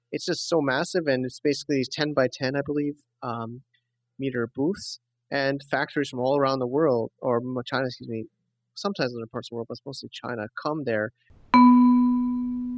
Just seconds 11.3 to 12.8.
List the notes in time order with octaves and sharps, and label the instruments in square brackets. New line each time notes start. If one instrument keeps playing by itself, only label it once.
[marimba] B3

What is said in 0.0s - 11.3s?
It's just so massive, and it's basically 10 by 10, I believe, um, meter booths, and factories from all around the world, or China, excuse me, sometimes other parts of the world, but mostly China, come there